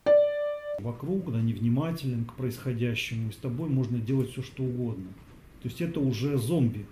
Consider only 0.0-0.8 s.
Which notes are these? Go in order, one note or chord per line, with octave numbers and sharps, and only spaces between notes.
D5